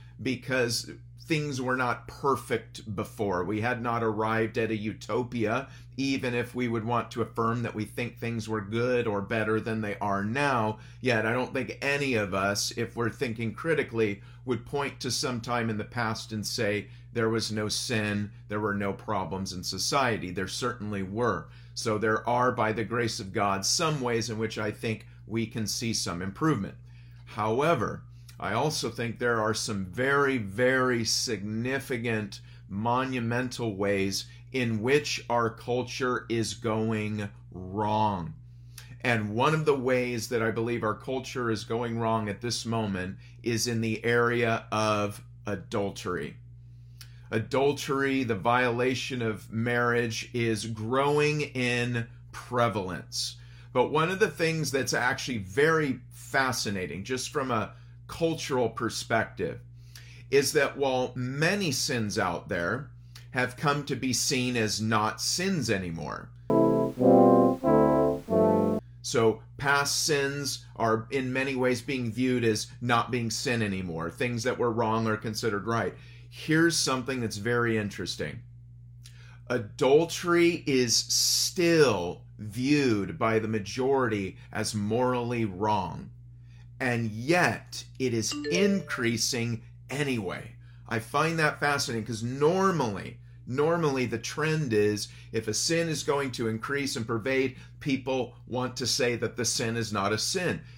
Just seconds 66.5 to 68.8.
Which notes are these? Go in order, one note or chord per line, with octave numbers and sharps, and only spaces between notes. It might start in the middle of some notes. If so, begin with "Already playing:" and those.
Already playing: C3 E3 A3 E4
B2 G3 C4 F4
D2 D3 A3 C4 E4
G2 F3 A3